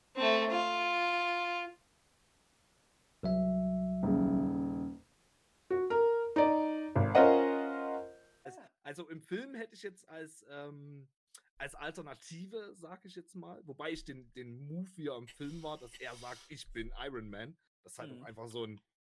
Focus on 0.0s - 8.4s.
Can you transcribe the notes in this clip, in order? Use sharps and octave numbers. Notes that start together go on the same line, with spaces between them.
A3 C4
F4
C2 F#3 E5
D#1 C#3
F#4
A#4
D#4 D5
G#1
C#4 F4 A#4 C5 D#5 F#5